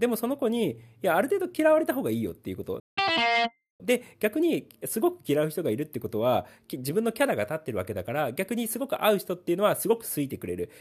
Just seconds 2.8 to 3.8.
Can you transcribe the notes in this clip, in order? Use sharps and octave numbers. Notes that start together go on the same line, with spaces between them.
G4
E4
A#3